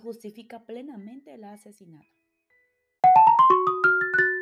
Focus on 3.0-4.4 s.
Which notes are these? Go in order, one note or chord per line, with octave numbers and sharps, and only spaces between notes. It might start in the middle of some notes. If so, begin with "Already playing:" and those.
F#5
A5
A#5
C6
F#4 C#6
D#6
F#4 F6
A6
F#6
F#4 A6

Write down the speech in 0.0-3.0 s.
justifica plenamente el asesinato.